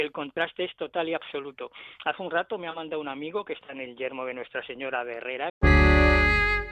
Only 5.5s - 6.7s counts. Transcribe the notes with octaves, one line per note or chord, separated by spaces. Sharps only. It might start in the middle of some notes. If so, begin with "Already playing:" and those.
F#1 D2 F#3 D4 G#4 B6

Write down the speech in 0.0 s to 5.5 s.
el contraste es total y absoluto. Hace un rato me ha mandado un amigo que está en el yermo de Nuestra Señora de Herrera,